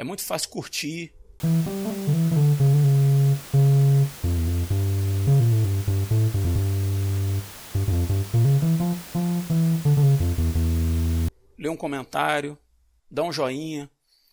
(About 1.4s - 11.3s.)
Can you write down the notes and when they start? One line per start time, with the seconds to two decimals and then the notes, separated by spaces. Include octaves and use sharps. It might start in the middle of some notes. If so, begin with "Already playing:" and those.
1.43 E3
1.66 G3
1.85 A3
1.90 G3
2.07 D3
2.13 E3
2.31 E3
2.36 D3
2.60 C#3
2.73 D3
2.83 C#3
3.54 C#3
4.24 F2
4.37 E2
4.47 F2
4.70 G2
5.27 C#3
5.40 A#2
5.52 A2
5.64 G2
5.87 G2
6.11 A2
6.34 G2
6.44 F2
6.55 G2
7.75 G2
7.88 G2
7.92 F2
8.09 G2
8.34 A#2
8.45 C#3
8.62 E3
8.80 F3
9.15 F3
9.50 E3
9.85 D3
9.97 D3
10.02 C#3
10.20 F2
10.38 E2
10.55 E2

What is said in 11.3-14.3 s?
ler um comentário, dar um joinha,